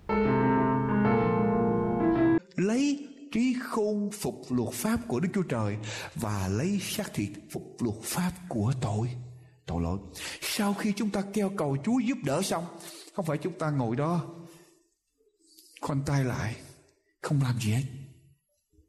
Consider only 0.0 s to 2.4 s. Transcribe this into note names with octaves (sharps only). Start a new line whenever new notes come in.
G#3 A4
C3
C3
C3
C3
G#3
A#2 A4
F3
G#3
A#2
F3
A#2
E3 E4
C3 E4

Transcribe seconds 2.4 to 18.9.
lấy trí khôn phục luật pháp của Đức Chúa Trời và lấy xác thịt phục luật pháp của tội. Tội lỗi. Sau khi chúng ta kêu cầu Chúa giúp đỡ xong, không phải chúng ta ngồi đó, khoanh tay lại, không làm gì hết.